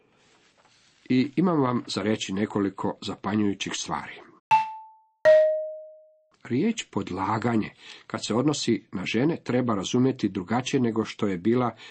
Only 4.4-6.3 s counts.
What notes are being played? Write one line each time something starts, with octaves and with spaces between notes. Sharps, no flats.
A5
D#5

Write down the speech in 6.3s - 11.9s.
Riječ podlaganje, kad se odnosi na žene, treba razumjeti drugačije nego što je bila